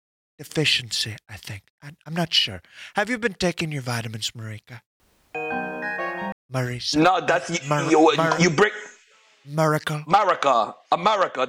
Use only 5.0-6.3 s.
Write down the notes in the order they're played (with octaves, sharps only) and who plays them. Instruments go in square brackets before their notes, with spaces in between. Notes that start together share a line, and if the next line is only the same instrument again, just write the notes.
[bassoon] D#3 [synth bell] F#5 [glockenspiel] D#7
[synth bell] F#3 B3 G5 [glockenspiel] G6
[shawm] G#5 [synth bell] F#6 [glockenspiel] A#6
[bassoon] F3 [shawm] C#5 [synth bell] D5 E5 G5
[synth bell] G3 G5 [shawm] A#5